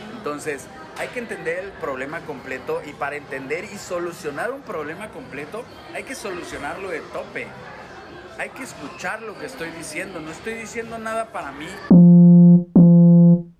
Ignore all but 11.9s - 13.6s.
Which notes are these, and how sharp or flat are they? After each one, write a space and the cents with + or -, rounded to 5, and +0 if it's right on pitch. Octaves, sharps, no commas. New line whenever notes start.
F3 -5
F3 -30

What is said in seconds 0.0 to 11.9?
Entonces, hay que entender el problema completo y para entender y solucionar un problema completo, hay que solucionarlo de tope. Hay que escuchar lo que estoy diciendo, no estoy diciendo nada para mí,